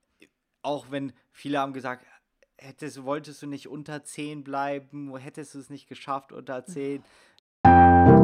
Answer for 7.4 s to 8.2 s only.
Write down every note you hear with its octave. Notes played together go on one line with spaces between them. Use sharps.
F2 G5
C3 E3 G3 A#3